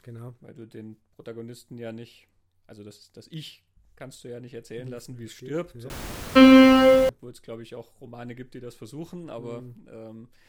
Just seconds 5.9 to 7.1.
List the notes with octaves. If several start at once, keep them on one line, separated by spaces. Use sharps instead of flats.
C4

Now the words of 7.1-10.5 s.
obwohl es, glaube ich, auch Romane gibt, die das versuchen, aber mhm. ähm,